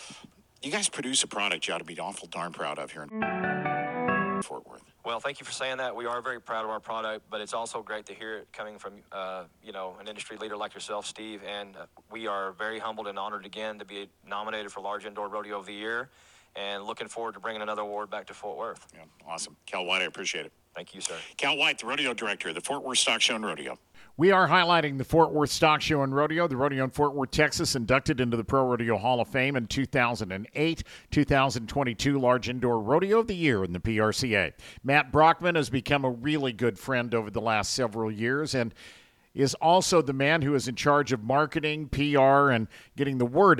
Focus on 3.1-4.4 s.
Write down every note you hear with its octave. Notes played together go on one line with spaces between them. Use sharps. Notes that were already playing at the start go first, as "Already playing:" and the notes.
Already playing: A3
F#3 E5 G5
D3 D5 F#5
E3 D5 F#5
B3
G3 C#5 E5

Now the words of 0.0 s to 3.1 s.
You guys produce a product you ought to be awful darn proud of here in